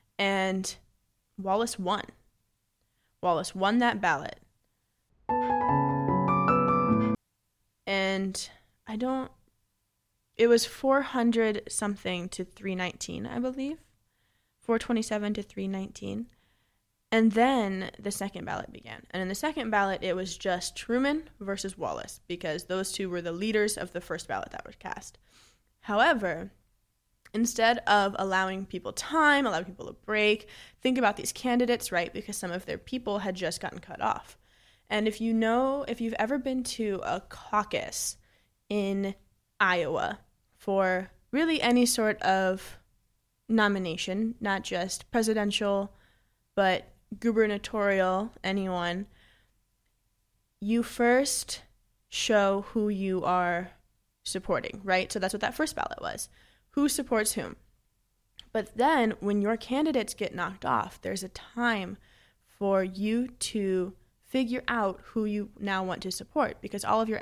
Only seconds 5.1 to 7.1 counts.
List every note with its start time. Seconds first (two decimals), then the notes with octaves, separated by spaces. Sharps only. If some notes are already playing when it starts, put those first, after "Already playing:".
5.29 B3 A5
5.50 G#5
5.61 B5
5.68 C#3 A5
5.89 A5
6.08 F#3 B5
6.28 D6
6.48 B3 E6
6.68 D6
6.88 A2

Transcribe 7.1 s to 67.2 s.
And I don't it was 400 something to 319, I believe. 427 to 319. And then the second ballot began. And in the second ballot, it was just Truman versus Wallace because those two were the leaders of the first ballot that was cast. However, instead of allowing people time, allowing people a break, think about these candidates, right? Because some of their people had just gotten cut off. And if you know, if you've ever been to a caucus in Iowa for really any sort of nomination, not just presidential, but gubernatorial, anyone, you first show who you are supporting, right? So that's what that first ballot was who supports whom. But then when your candidates get knocked off, there's a time for you to figure out who you now want to support because all of your